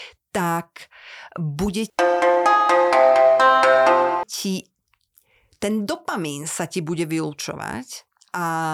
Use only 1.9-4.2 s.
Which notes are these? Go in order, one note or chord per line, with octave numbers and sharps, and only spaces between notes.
F3
F3
G#4
F3
C3
C3
C4
C3
F3